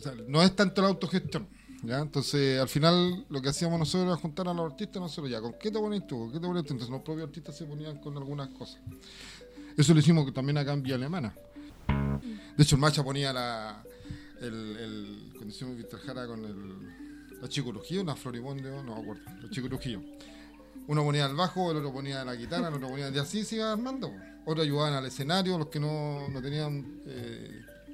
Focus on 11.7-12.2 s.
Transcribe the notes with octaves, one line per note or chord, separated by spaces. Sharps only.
C#2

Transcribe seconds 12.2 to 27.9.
De hecho, el Macha ponía la, el, el, cuando hicimos Víctor con el, la Chico una Floribonde, no me acuerdo, los Chico Uno ponía el bajo, el otro ponía la guitarra, el otro ponía, y así se iba armando. Otros ayudaban al escenario, los que no, no tenían, eh,